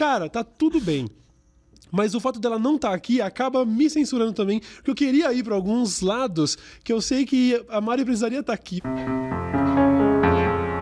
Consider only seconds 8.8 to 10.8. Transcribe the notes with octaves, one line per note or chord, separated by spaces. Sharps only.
C3
C3
F2
C#3
C#4
G#3
F2
F2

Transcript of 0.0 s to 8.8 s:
cara, tá tudo bem. Mas o fato dela não estar tá aqui acaba me censurando também, porque eu queria ir para alguns lados que eu sei que a Mari precisaria estar tá aqui